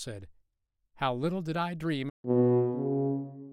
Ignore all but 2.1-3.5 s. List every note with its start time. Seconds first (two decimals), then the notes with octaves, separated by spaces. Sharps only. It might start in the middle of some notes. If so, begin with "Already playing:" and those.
2.27 B2
2.75 C#3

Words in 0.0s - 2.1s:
said, How little did I dream